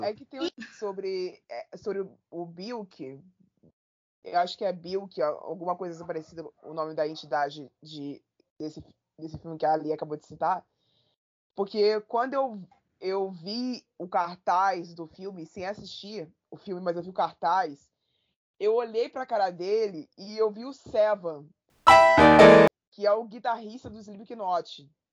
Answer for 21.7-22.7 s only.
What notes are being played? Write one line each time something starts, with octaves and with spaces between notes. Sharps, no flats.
E5 G5 B5 E6
D#2 D#3 D5
E3 G#3 A#3 A4 D5 D#5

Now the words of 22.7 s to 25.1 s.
que é o guitarrista do Slipknot.